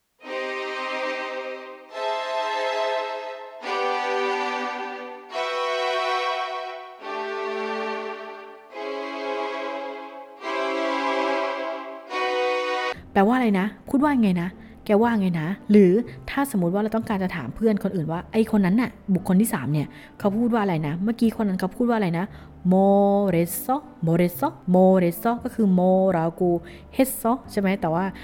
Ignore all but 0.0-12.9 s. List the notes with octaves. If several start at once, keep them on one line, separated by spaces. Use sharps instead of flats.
C4 D#4 G4 C5 D#5
D#4 G#4 C5 E5 A5
B3 D4 G4
F#4 B4 E5 G5
A3 D4 G4
C#4 E4 G#4 C5
C#4 E4 G4 C5
D#4 F#4 B4